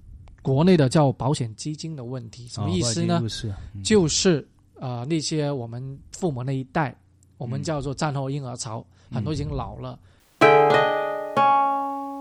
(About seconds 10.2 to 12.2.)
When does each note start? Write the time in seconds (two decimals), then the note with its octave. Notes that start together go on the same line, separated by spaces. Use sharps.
10.41 D3 G#4 E5 G5
10.70 D4 D#5
11.37 C#4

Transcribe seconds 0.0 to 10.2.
国内的叫保险基金的问题，什么意思呢？就是啊那些我们父母那一代，我们嗯叫做战后婴儿潮，嗯很多已经老了，